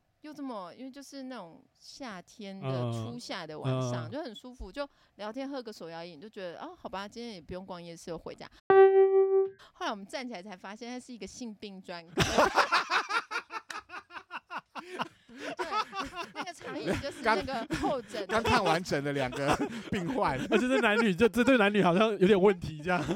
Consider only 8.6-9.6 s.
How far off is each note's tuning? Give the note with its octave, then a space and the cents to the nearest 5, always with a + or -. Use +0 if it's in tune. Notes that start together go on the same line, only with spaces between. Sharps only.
G4 -25